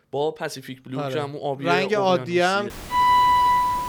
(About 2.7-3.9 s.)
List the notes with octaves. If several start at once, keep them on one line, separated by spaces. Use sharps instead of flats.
B5